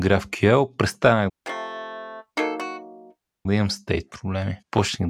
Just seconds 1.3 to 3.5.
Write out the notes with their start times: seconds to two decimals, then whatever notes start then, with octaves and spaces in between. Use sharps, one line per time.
1.46 C3 F3 A3
2.37 F#3 A#3 D#4 A4
2.60 F#4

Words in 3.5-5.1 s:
да имам стейт проблеми. Почнах